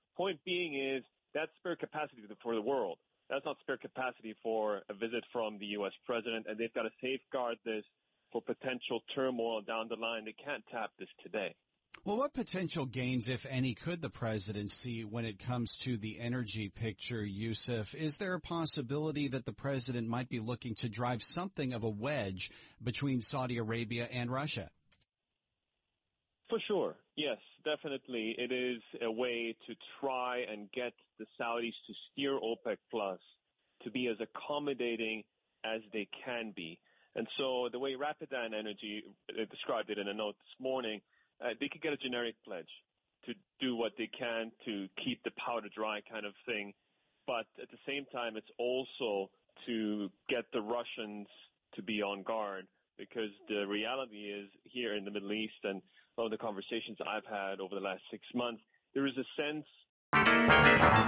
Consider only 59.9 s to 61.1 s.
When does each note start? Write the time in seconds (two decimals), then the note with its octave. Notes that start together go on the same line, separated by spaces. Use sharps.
60.13 D3 A3 G4 A4
60.26 A#3 E4 A4 D5 D#5 F#5
60.48 D2 D#3 A#3 G#4 C#5 G5
60.63 A#3 C4 D4 G#4 B4 E5
60.80 E2 A#2 D#3 E3 B3 C4
60.92 A2 A#3 A5